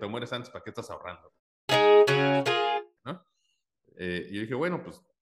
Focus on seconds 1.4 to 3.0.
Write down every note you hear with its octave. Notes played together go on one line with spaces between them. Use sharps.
G#3 B3 D#4 G#4
C#3 F#3 C#4 F#4
A#3 F4 G#4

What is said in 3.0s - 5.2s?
¿No? Eh, y yo dije, bueno, pues